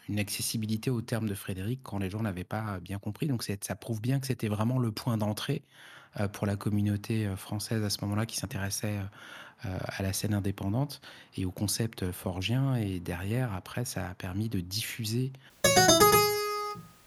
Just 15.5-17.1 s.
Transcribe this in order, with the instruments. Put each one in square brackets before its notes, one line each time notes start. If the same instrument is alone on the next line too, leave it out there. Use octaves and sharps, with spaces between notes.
[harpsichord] C#5
F#4
E4
G#4
G#4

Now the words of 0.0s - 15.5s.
accessibilité au terme de Frédéric quand les gens n'avaient pas bien compris. Donc ça prouve bien que c'était vraiment le point d'entrée euh, pour la communauté euh, française à ce moment-là qui s'intéressait euh, à la scène indépendante et au concept forgien. Et derrière, après, ça a permis de diffuser